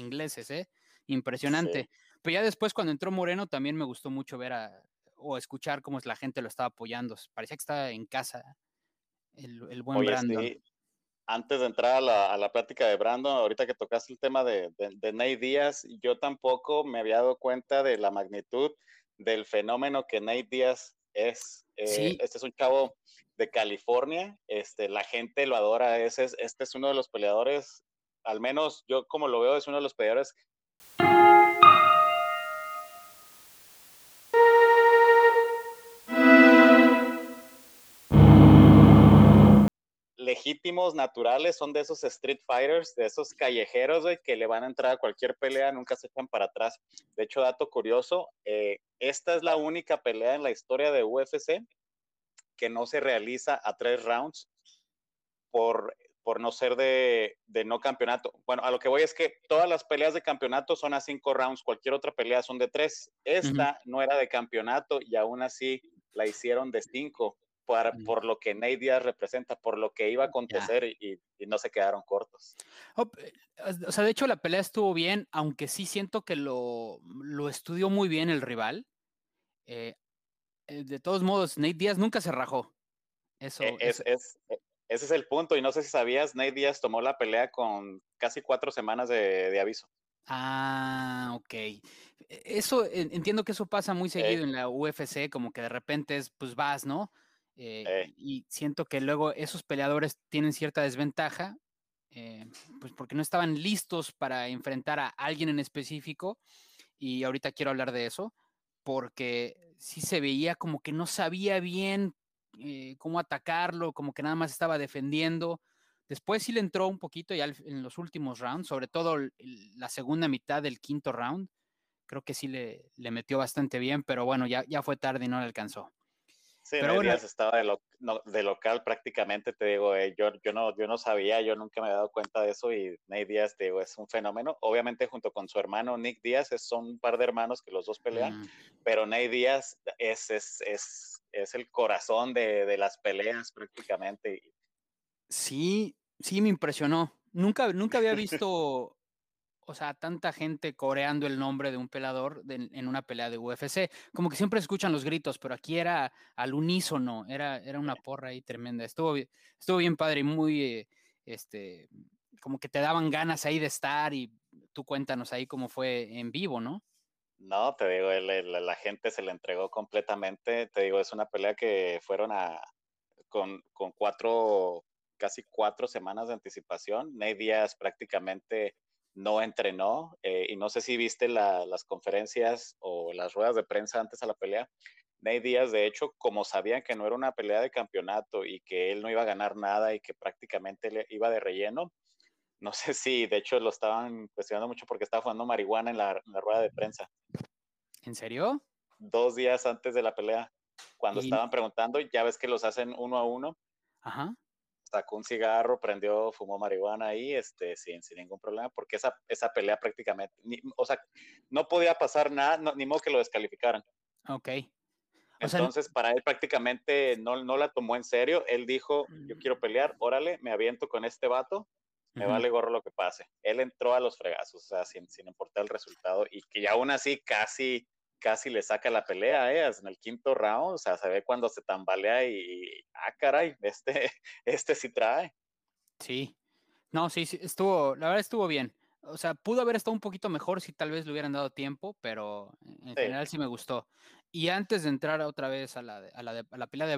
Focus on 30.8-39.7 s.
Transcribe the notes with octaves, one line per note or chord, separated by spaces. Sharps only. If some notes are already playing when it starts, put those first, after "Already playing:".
F4 G#4
D#5 F5 D#6
A#4
B3 C4 E4 B4 E5
D2 G#2 D#3